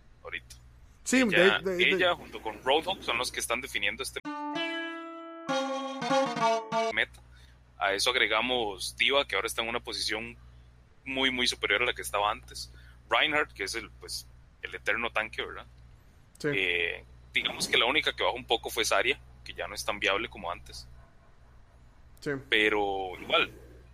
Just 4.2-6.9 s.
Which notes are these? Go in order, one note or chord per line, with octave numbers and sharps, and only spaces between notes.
D4
E4
C4
A#3
C4
A#3
A#3
A3
A3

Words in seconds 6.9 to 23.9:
meta. A eso agregamos Diva, que ahora está en una posición muy, muy superior a la que estaba antes. Reinhardt, que es el, pues, el eterno tanque, ¿verdad? sí. Eh, digamos que la única que bajó un poco fue Zarya, que ya no es tan viable como antes. sí. Pero igual,